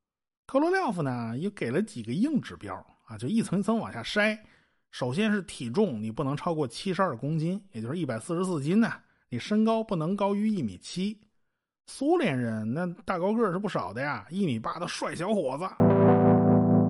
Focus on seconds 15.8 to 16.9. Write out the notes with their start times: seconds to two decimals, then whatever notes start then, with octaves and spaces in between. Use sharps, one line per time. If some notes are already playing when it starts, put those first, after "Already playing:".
Already playing: A2 E3 G3 B3 E5
15.90 G3
16.08 B3